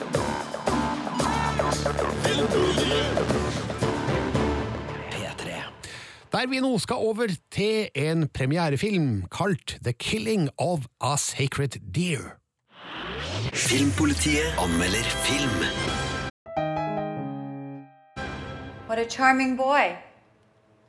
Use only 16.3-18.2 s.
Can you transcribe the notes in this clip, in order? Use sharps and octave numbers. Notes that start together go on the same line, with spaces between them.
E5
D#3 D#5 G5
E5 G#5
G#3
D#5 G5
C#3